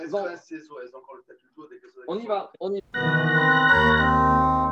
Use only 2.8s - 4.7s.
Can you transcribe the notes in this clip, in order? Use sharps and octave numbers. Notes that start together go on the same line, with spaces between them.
B2 D#3 E3 B3 F#6 A#6
C4 B4
D#2 A#3 A#4 C#5 B5
C4 D#4